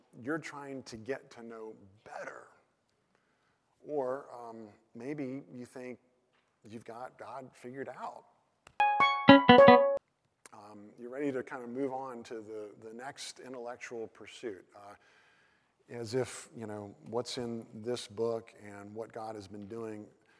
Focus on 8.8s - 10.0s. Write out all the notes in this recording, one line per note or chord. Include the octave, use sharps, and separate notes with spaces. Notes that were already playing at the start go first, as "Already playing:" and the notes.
Already playing: G#5
C#6
C#4 B5
B3
C#5
B3